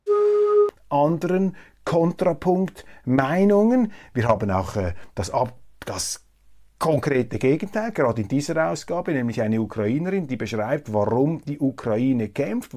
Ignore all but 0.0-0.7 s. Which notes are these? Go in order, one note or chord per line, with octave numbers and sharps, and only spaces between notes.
G#4